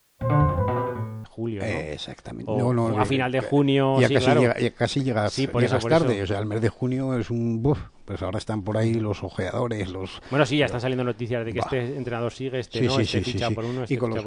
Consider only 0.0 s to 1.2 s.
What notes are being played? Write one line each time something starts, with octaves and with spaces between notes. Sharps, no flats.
B2 C5
D3
E2
F2
G#2 B4
B2
C3
B2
A2